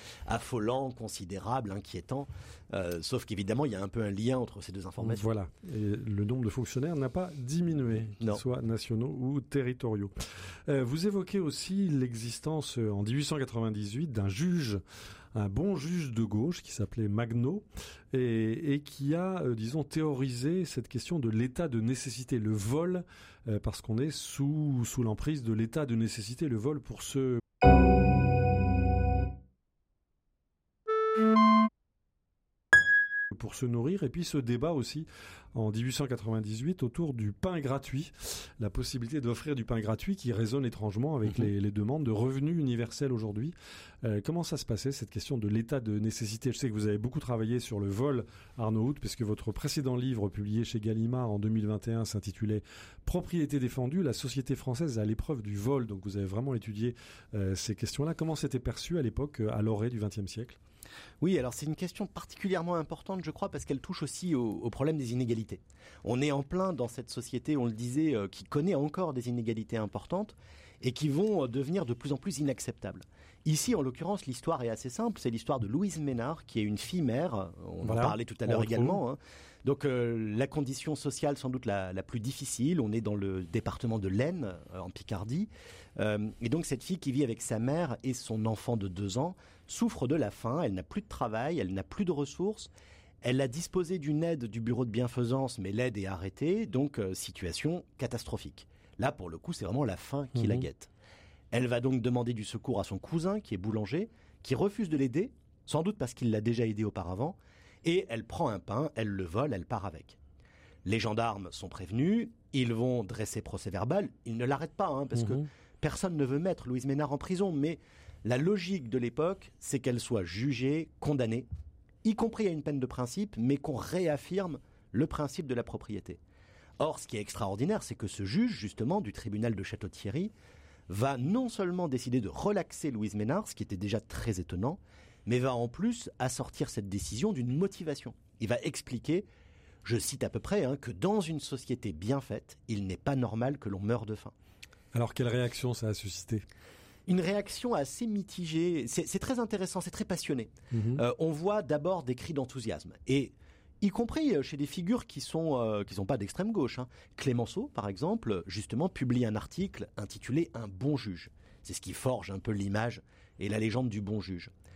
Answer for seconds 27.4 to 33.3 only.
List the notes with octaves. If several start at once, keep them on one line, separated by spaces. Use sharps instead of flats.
C2 F#2 C3 B4 F#5 D#7
A4
A3
C6
G#6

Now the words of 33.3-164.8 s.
pour se nourrir, et puis ce débat aussi en 1898 autour du pain gratuit, la possibilité d'offrir du pain gratuit qui résonne étrangement avec mhm. les, les, demandes de revenus universels aujourd'hui. Euh, comment ça se passait cette question de l'état de nécessité? Je sais que vous avez beaucoup travaillé sur le vol, Arnaud Hout, puisque votre précédent livre publié chez Gallimard en 2021 s'intitulait Propriété défendue, la société française à l'épreuve du vol. Donc vous avez vraiment étudié euh, ces questions-là. Comment c'était perçu à l'époque, à l'orée du XXe siècle? Oui, alors c'est une question particulièrement importante, je crois, parce qu'elle touche aussi au, problème des inégalités. On est en plein dans cette société, on le disait, qui connaît encore des inégalités importantes et qui vont devenir de plus en plus inacceptables. Ici, en l'occurrence, l'histoire est assez simple. C'est l'histoire de Louise Ménard, qui est une fille mère. On en parlait tout à l'heure également. Hein. Donc, euh, la condition sociale sans doute la, plus difficile. On est dans le département de l'Aisne, euh, en Picardie. Euh, et donc, cette fille qui vit avec sa mère et son enfant de deux ans souffre de la faim. Elle n'a plus de travail, elle n'a plus de ressources. Elle a disposé d'une aide du bureau de bienfaisance, mais l'aide est arrêtée, donc situation catastrophique. Là, pour le coup, c'est vraiment la faim qui la mhm. guette. Elle va donc demander du secours à son cousin, qui est boulanger, qui refuse de l'aider, sans doute parce qu'il l'a déjà aidé auparavant, et elle prend un pain, elle le vole, elle part avec. Les gendarmes sont prévenus, ils vont dresser procès verbal, ils ne l'arrêtent pas, hein, parce que mhm. personne ne veut mettre Louise Ménard en prison, mais la logique de l'époque, c'est qu'elle soit jugée, condamnée, y compris à une peine de principe, mais qu'on réaffirme le principe de la propriété. Or, ce qui est extraordinaire, c'est que ce juge, justement, du tribunal de Château-Thierry, va non seulement décider de relaxer Louise Ménard, ce qui était déjà très étonnant, mais va en plus assortir cette décision d'une motivation. Il va expliquer, je cite à peu près, hein, que dans une société bien faite, il n'est pas normal que l'on meure de faim. Alors quelle réaction ça a suscité? Une réaction assez mitigée. C'est très intéressant, c'est très passionné. Mhm. Euh, on voit d'abord des cris d'enthousiasme. Et y compris euh, chez des figures qui sont euh, qui sont pas d'extrême gauche. Hein. Clémenceau, par exemple, justement publie un article intitulé Un bon juge. C'est ce qui forge un peu l'image et la légende du bon juge.